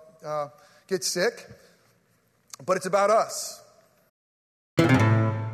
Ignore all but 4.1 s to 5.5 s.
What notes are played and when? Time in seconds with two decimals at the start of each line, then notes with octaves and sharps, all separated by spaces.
4.79 E3
4.84 A#2
4.89 C3
4.94 F#2
4.99 A2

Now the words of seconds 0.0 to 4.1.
uh, get sick. But it's about us.